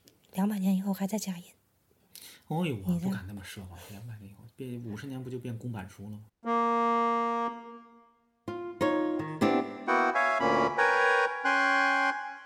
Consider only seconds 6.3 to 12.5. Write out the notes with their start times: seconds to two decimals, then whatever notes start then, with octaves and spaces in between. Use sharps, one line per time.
6.45 A#3
8.48 F4
8.81 D#4 F4 C#5
9.19 D#3
9.41 B3 C4 D4 E4 G4
9.87 A#3 B3 E4 F#4 F#5 G5
10.15 C#5 E5 F5 G#5
10.40 D2 A#2 A#3 C#4 B5
10.78 A#4 B4 C#5 G5 G#5 A#5
11.45 C#4 G5 G#5 C6 F#6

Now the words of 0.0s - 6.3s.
两百年以后还在加印。哦呦，我不敢那么奢望，两百年以后变五十年不就变公版书了吗？